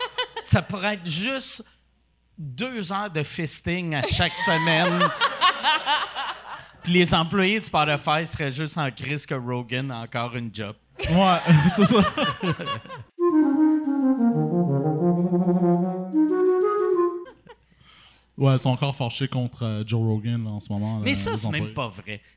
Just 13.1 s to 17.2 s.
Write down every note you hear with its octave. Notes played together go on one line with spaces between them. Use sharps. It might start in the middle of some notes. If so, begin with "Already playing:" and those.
F4
D#4
C#4
D#4
C#4
C4
A#3
D#3
F3
C#3
D#3
F3
F3
F#3
F3
F#3
F3
F#3
F3
F#3
D#4
F#4
F#4
G#4
F#4
F#4
F4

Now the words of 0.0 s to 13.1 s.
Ça pourrait être juste deux heures de fisting à chaque semaine. Puis les employés de Spotify seraient juste en crise que Rogan a encore une job. ouais, c'est ça.